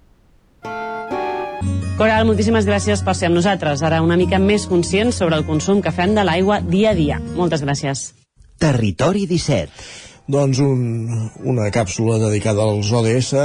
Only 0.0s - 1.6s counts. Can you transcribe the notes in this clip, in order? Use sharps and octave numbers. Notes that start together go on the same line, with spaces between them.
A3 F5
D4 F#4 G4 D5 G#5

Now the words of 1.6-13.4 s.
Coral, moltíssimes gràcies per ser amb nosaltres. Ara una mica més conscients sobre el consum que fem de l'aigua dia a dia. Moltes gràcies. Territori 17 doncs un, una càpsula dedicada als ODS,